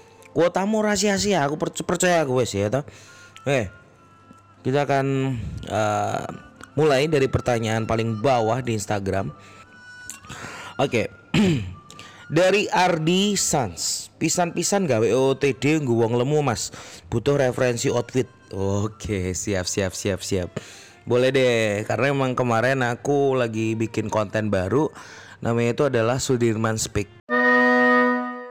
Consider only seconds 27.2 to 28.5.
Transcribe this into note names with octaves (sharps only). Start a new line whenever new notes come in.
B3 D#5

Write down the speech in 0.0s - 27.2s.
kuotamu rahasia aku per- percaya aku wes ya toh oke kita akan eh, mulai dari pertanyaan paling bawah di Instagram oke dari Ardi Sans. Pisan-pisan gawe OTD nggo wong lemu mas. Butuh referensi outfit. Oke siap siap siap siap. Boleh deh karena emang kemarin aku lagi bikin konten baru. Namanya itu adalah Sudirman Speak.